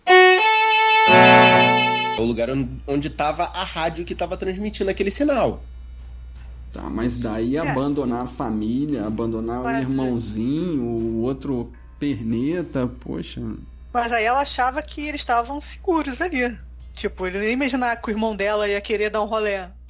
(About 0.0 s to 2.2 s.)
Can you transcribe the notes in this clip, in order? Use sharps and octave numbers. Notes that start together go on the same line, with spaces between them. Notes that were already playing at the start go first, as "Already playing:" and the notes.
F#4
A4
B2 F#3 A3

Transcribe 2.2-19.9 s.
o lugar onde estava a rádio que estava transmitindo aquele sinal. Tá, mas daí É. abandonar a família, abandonar o Mas- irmãozinho, o outro perneta, poxa. Mas aí ela achava que eles estavam seguros ali. Tipo, ele nem imaginar que o irmão dela ia querer dar um rolé